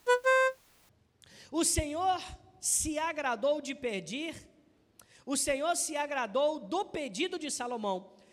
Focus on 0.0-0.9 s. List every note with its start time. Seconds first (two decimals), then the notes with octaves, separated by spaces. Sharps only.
0.08 B4
0.25 C5